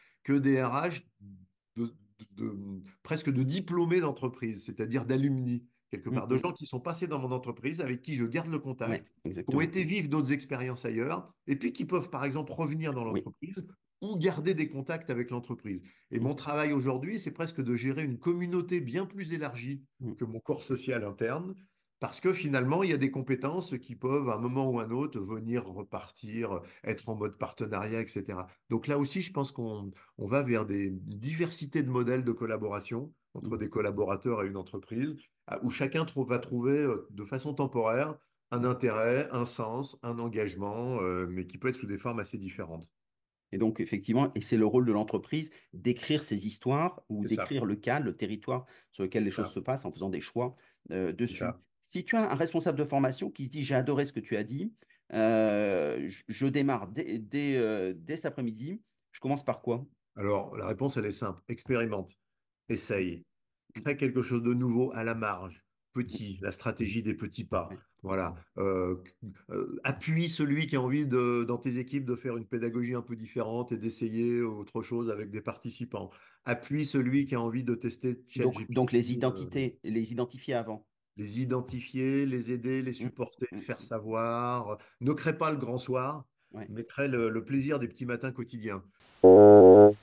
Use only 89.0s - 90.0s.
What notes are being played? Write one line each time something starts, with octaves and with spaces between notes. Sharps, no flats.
F#2
G#2
F#2
G#2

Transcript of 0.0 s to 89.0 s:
que DRH de, de- de- presque de diplômés d'entreprise, c'est-à-dire d'alumni, quelque hum, part, de hum. gens qui sont passés dans mon entreprise, avec qui je garde le contact, qui ont été vivre d'autres expériences ailleurs, et puis qui peuvent, par exemple, revenir dans Oui. l'entreprise ou garder des contacts avec l'entreprise. Et mon travail aujourd'hui, c'est presque de gérer une communauté bien plus élargie hum, que mon corps social interne, parce que finalement, il y a des compétences qui peuvent, à un moment ou un autre, venir repartir, être en mode partenariat, etc. Donc là aussi, je pense qu'on on va vers des une diversité de modèles de collaboration entre des collaborateurs et une entreprise, à- où chacun trouve- va trouver euh, de façon temporaire un intérêt, un sens, un engagement, euh, mais qui peut être sous des formes assez différentes. Et donc, effectivement, et c'est le rôle de l'entreprise d'écrire ces histoires ou ça, d'écrire le cadre, le territoire sur lequel les choses ça, se passent en faisant des choix euh, dessus. Si tu as un responsable de formation qui se dit, j'ai adoré ce que tu as dit, euh, je, je démarre dès, dès, euh, dès cet après-midi, je commence par quoi? Alors, la réponse, elle est simple. Expérimente, essaye, crée quelque chose de nouveau à la marge, petit, la stratégie des petits pas. Voilà. Euh, euh, appuie celui qui a envie de, dans tes équipes de faire une pédagogie un peu différente et d'essayer autre chose avec des participants. Appuie celui qui a envie de tester Donc, donc les euh, identités, les identifier avant. les identifier, les aider, les Mm, supporter, mm, faire savoir. Ne crée pas le grand soir, Ouais. mais crée le, le plaisir des petits matins quotidiens,